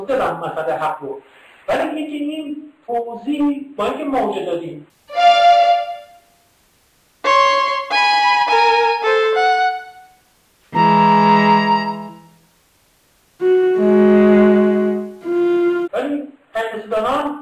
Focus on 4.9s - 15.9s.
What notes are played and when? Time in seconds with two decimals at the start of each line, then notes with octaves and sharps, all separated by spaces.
5.13 D5 F5
7.24 C#5 C6
7.91 G#5 B5
8.48 A#4 G#5
9.03 A4 C5
9.35 F#5
10.75 E3 G#3 A#5
13.42 F#4
13.78 G#3 F#4
15.26 F4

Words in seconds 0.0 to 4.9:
و دادم مسئله حق رو. ولی اینکه این توضیح با اینکه موجه دادیم